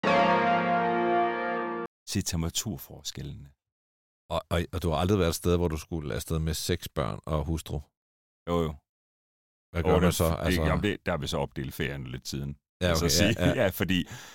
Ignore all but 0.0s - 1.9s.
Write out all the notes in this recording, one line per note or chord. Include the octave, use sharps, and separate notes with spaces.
G#2 F3 A#3 A4 C#5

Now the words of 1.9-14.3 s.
Se temperaturforskellene. Og, og, og du har aldrig været et sted, hvor du skulle afsted med seks børn og hustru. Jo, jo. Hvad gør Og man så? Altså, jamen, det, der har vi så opdelt ferien lidt siden. ja, altså okay, at sige, ja, ja. ja, fordi